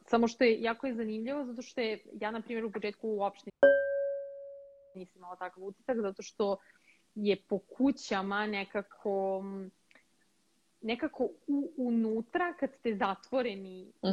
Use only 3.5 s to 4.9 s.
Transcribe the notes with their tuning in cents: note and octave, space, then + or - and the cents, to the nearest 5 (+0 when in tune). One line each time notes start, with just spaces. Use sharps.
C#5 +10